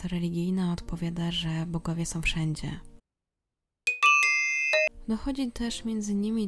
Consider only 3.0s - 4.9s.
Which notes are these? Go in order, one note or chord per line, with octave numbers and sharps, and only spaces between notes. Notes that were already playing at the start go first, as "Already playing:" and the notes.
D#7
D6 D#7 E7 F#7
C7 E7
D#5